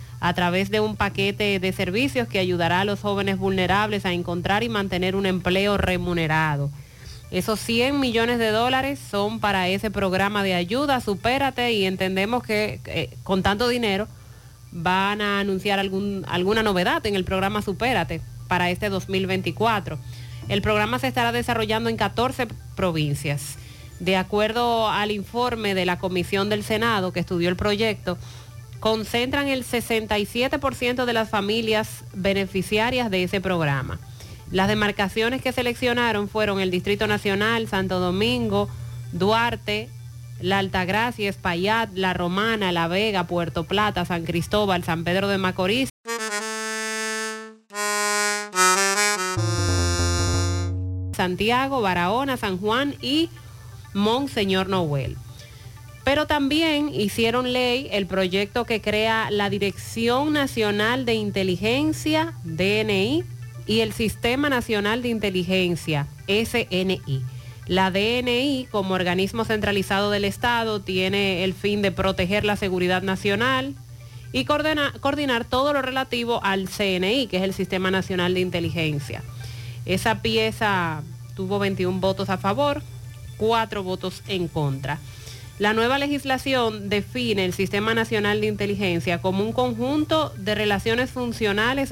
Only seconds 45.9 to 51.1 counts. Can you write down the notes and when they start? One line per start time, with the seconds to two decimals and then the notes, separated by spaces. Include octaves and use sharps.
46.07 A#3
46.18 A3
46.29 G#3
46.40 A3
47.73 G#3
48.55 F#3
48.76 G3
48.96 G#3
49.17 F#3
49.37 A2 F3
49.58 G2
49.68 F#2
49.78 F2
49.99 F2
50.19 F#2
50.27 F2
50.34 F#2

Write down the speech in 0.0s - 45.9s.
a través de un paquete de servicios que ayudará a los jóvenes vulnerables a encontrar y mantener un empleo remunerado. Esos 100 millones de dólares son para ese programa de ayuda, supérate, y entendemos que eh, con tanto dinero van a anunciar algún, alguna novedad en el programa Supérate para este 2024. El programa se estará desarrollando en 14 provincias. De acuerdo al informe de la Comisión del Senado que estudió el proyecto, concentran el 67% de las familias beneficiarias de ese programa. Las demarcaciones que seleccionaron fueron el Distrito Nacional, Santo Domingo, Duarte, La Altagracia, Espaillat, La Romana, La Vega, Puerto Plata, San Cristóbal, San Pedro de Macorís,